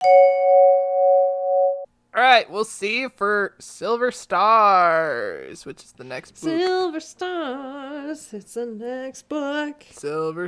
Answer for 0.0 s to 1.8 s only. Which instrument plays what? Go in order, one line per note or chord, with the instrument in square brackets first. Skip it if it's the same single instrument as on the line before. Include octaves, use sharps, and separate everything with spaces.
[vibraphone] C#5 F#5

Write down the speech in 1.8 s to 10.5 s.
All right, we'll see for Silver Stars, which is the next book. Silver Stars. It's the next book. Silver